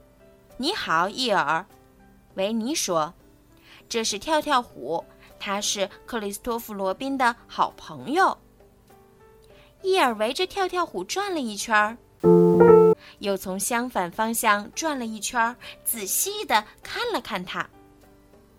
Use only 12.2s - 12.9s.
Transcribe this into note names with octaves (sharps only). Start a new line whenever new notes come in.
F3 A4
F3
A#4
A4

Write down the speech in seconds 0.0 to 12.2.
你好，伊尔，维尼说：“这是跳跳虎，他是克里斯托弗·罗宾的好朋友。”伊尔围着跳跳虎转了一圈，